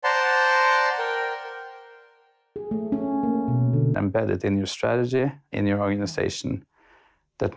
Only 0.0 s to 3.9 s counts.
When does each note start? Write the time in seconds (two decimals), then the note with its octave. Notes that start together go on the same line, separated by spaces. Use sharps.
0.04 C5 D5 F#5 A5 A#5 C6
0.99 A#4 G5
2.56 G#4
2.71 A3
2.92 C#4
3.23 A#3
3.48 B2
3.73 D3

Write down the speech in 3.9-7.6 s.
embed it in your strategy in your organization that